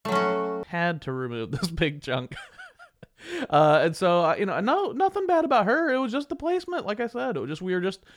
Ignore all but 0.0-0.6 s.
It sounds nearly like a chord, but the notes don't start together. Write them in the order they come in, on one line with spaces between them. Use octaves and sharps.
A3 F#3 C#4 F#4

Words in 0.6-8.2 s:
had to remove this big chunk. Uh, and so uh, you know, no, nothing bad about her. It was just the placement, like I said. It was just we were just